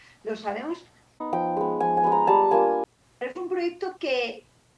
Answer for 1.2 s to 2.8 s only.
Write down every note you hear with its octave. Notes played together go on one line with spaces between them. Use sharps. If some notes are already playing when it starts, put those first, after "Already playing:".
Already playing: B3 D#4
F3 G5
G#3 B3
F3 G#5
G#5
G#3 B3
A#5
G3 A5
A#3 D4 F4 G#5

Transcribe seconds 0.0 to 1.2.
lo sabemos,